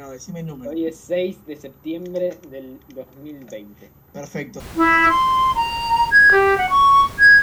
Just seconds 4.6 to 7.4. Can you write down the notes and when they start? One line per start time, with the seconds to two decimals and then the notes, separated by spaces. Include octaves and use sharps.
4.77 E4
5.09 C6
5.55 A#5
6.11 G#6
6.32 G4
6.58 F#5
6.70 C#6
7.19 G#6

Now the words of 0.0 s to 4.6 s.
no, decime el número. Hoy es 6 de septiembre del 2020. Perfecto.